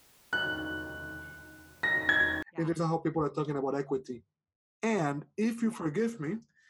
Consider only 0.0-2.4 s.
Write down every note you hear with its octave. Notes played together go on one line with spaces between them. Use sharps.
F#6
A#6
G#6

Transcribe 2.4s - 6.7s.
Yeah. And this is how people are talking about equity. And if you forgive me,